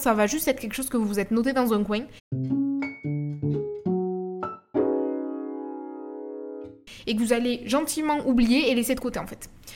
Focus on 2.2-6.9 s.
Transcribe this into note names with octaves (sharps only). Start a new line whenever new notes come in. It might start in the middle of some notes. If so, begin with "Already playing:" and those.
C3
C#4
C#7
D3
D2
G#4
F#3
E6
C#4 D#4 F#4 G#4 B4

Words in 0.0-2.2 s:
ça va juste être quelque chose que vous vous êtes noté dans un coin